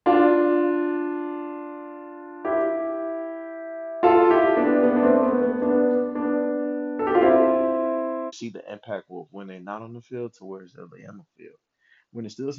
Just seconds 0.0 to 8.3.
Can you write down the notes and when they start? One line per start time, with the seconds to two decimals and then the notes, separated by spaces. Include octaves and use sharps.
0.06 D4 F4
2.45 E4 G4
4.03 F4 A4
4.29 E4 G4
4.57 B3 D4
4.83 B3
4.96 D4
5.02 A3 C4
5.23 B3
5.42 B3
5.62 B3 D4
6.15 B3 D4
6.99 A4
7.07 G4
7.15 F4
7.22 C4 E4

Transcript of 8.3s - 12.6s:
see the impact of when they're not on the field to where they're on the field. When the Steelers